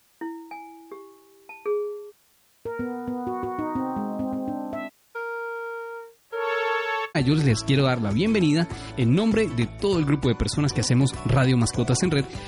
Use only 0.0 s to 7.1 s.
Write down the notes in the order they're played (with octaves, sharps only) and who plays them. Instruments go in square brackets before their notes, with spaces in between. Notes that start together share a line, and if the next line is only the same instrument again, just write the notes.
[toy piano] E4
G#5
G4
A5
G#4
[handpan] A#4
B3
B3
F#4
F#4
D#4
C4
G#3
C4
C4
D4
E5
[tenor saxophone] A#4
[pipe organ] A4 C#5 [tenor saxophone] A#4